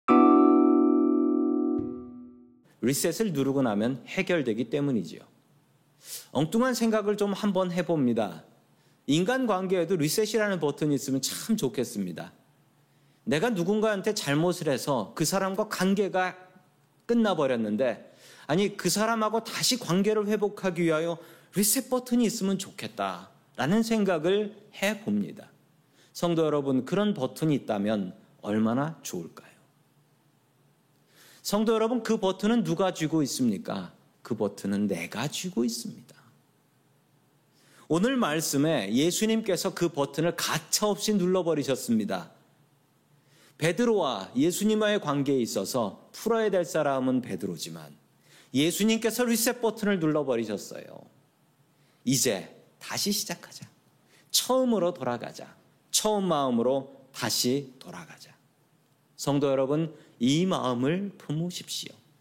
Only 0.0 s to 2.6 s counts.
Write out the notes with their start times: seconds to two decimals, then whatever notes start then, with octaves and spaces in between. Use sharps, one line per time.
0.08 B3 D4 E4 F#4 D6 E6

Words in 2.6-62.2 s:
리셋을 누르고 나면 해결되기 때문이지요. 엉뚱한 생각을 좀 한번 해봅니다. 인간 관계에도 리셋이라는 버튼이 있으면 참 좋겠습니다. 내가 누군가한테 잘못을 해서 그 사람과 관계가 끝나버렸는데, 아니, 그 사람하고 다시 관계를 회복하기 위하여 리셋 버튼이 있으면 좋겠다. 라는 생각을 해 봅니다. 성도 여러분, 그런 버튼이 있다면 얼마나 좋을까요? 성도 여러분, 그 버튼은 누가 쥐고 있습니까? 그 버튼은 내가 쥐고 있습니다. 오늘 말씀에 예수님께서 그 버튼을 가차없이 눌러버리셨습니다. 베드로와 예수님과의 관계에 있어서 풀어야 될 사람은 베드로지만 예수님께서 리셋 버튼을 눌러버리셨어요. 이제 다시 시작하자. 처음으로 돌아가자. 처음 마음으로 다시 돌아가자. 성도 여러분, 이 마음을 품으십시오.